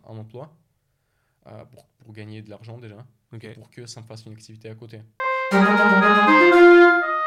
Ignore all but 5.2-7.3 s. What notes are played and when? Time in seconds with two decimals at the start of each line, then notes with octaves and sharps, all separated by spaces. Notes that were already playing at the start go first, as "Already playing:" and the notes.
Already playing: C5
5.51 G3 A#4
5.61 G#3 G#4
5.70 A#4
5.77 G#3
5.89 G3
6.01 G#3 G#4
6.14 G#3
6.27 D#4 C5
6.39 F4
6.51 F4 F5
7.03 D#5